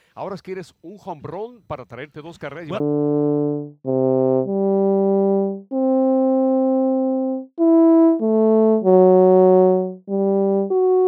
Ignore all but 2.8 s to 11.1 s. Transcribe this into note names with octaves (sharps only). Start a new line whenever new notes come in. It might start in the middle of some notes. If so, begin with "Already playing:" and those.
Already playing: D3
C3
G3
C4
E4
A3
F#3
G3
F#4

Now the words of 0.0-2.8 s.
Ahora es que eres un home run para traerte dos carreras y Bueno.